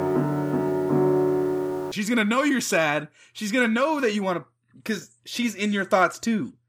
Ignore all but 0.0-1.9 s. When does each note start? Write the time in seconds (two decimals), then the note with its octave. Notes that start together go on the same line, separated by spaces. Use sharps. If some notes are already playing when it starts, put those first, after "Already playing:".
Already playing: F#2 D3 F#3
0.15 D3 F#3
0.53 F#2
0.89 D3 F#3